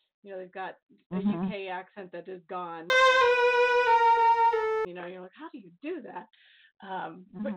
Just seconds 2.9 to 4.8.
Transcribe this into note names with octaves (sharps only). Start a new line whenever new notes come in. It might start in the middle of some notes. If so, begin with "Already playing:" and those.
Already playing: C5
B4
A#4
A#4
A4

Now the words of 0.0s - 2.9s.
You know, they've got a mm-hmm. UK accent that is gone.